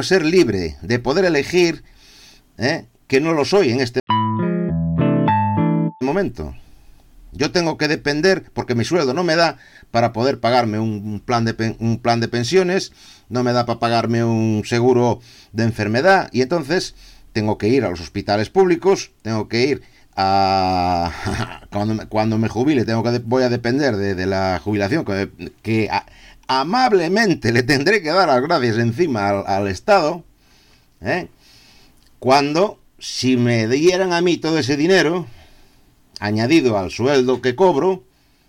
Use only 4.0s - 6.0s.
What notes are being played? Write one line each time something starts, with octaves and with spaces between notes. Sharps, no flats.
A2 B5
F3 G#3
E2
C3 E3 A3 D4
G#2 A5
E3 A3 D4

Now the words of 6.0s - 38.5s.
momento. Yo tengo que depender, porque mi sueldo no me da para poder pagarme un plan de, un plan de pensiones, no me da para pagarme un seguro de enfermedad, y entonces tengo que ir a los hospitales públicos, tengo que ir cuando, me, jubile, tengo que voy a depender de, la jubilación, que, amablemente le tendré que dar las gracias encima al, Estado, ¿eh? cuando si me dieran a mí todo ese dinero, añadido al sueldo que cobro,